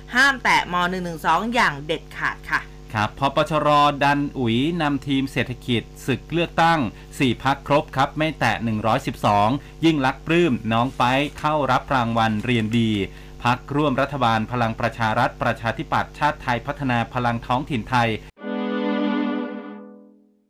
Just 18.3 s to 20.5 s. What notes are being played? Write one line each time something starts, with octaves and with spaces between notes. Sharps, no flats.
G#3 B3 D4